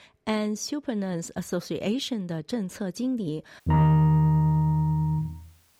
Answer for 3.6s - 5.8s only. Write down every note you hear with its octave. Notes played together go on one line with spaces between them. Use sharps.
E2 D#3 A#5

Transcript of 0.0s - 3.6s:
and Supernance Association 的政策经理